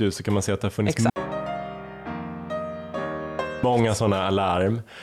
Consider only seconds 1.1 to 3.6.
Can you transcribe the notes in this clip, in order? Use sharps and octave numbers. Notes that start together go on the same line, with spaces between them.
C2 C3 D#3 G3 C#5
D#5
F5
F2 D#3 A#3
D#5
D#2 D#3 G3 A#3 D#4 C#5
C5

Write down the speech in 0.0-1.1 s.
ljus så kan man se att det har funnits Exakt.